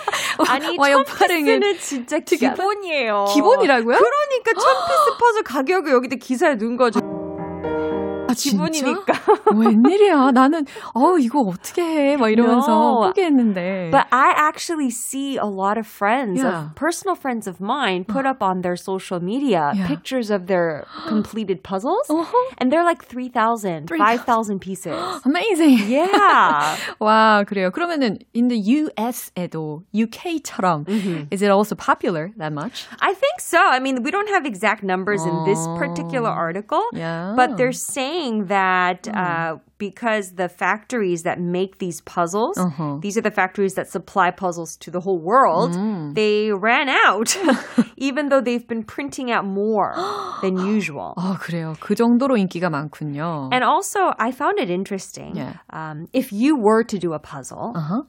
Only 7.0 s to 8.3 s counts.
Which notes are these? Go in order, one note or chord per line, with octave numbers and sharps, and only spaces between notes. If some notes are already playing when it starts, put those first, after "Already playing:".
Already playing: D#3 G3
F2
F2
D#3 A#4
G3